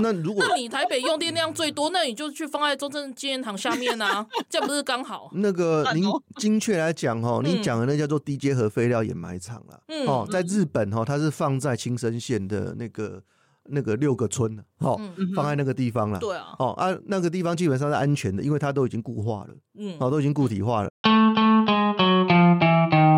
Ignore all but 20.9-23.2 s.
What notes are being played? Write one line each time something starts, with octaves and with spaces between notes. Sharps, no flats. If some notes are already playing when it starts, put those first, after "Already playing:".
A3
A3
G#3
F#3
F3
E3
D#3